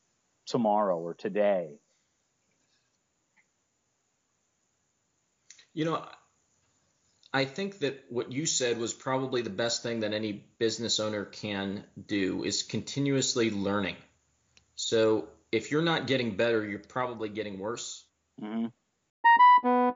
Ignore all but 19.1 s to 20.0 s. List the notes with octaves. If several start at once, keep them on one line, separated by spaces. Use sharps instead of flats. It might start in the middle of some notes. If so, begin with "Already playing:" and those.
A#5
B5
B3